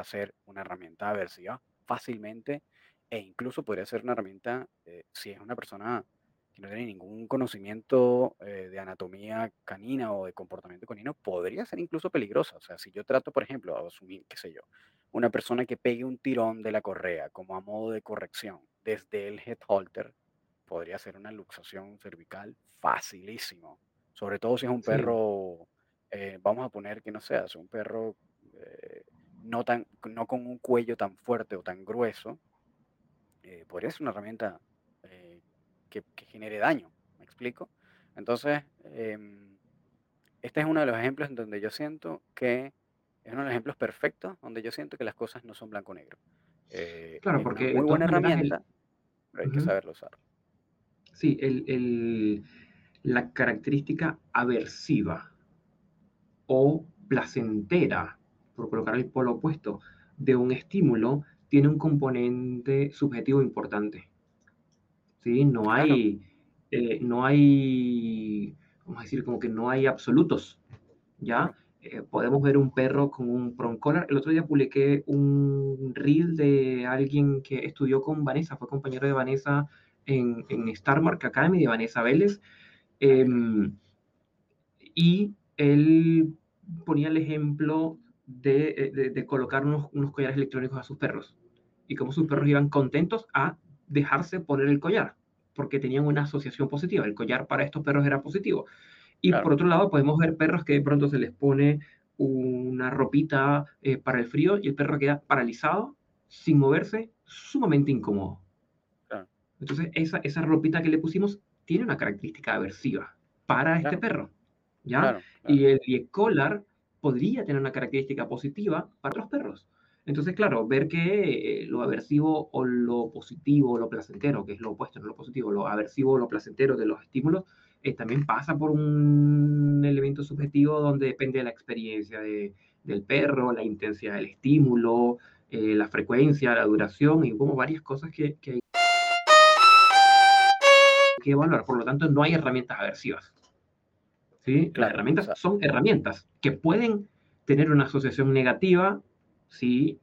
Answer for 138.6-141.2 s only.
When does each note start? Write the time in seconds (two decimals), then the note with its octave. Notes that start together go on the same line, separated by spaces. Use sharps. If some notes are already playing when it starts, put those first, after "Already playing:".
138.76 F5
139.28 D#5
139.59 E6
139.93 G5
140.62 C#5